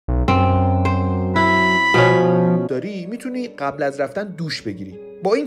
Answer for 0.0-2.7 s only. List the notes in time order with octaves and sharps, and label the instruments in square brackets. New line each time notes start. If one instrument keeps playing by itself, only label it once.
[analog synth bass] B1
[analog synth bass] F#2 [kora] C4
[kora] C5
[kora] E4 [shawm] B5
[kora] B2 C#4 [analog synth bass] F3